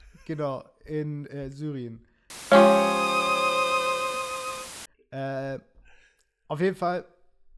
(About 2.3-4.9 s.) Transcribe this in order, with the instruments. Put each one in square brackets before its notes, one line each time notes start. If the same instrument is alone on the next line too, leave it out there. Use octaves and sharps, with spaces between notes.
[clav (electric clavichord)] F3 C#4 G4 [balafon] G#3 F4 [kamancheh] C5 D#6 [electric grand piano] C#5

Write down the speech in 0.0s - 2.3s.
genau, in äh, Syrien.